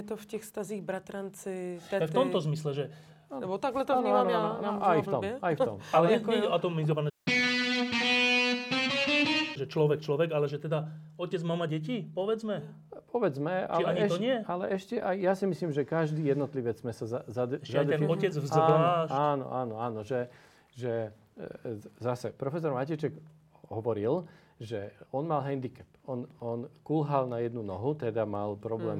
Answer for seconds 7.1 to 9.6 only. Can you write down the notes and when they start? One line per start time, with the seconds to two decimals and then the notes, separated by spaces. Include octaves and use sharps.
7.28 B3
7.92 A#3
8.00 B3
8.72 C4
8.90 C#4
9.08 D4
9.26 D#4